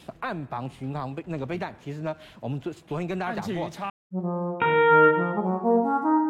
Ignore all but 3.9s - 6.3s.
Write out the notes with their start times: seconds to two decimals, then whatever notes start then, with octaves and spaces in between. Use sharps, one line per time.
4.11 F#3
4.21 F3
4.62 D#3 A#4
4.89 D#3
5.15 F3
5.35 G#3
5.42 F#3
5.62 A#3
5.83 C#4
6.03 D#4